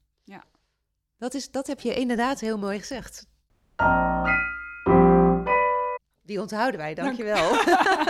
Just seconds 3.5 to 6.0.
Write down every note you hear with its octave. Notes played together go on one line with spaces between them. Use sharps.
A#1 C4 D#5 A5 A#5 F6
D#6 F6 B6 C7 D#7
A#1 F3 G3 C4 G4 B5
B4 D5 B5 D#7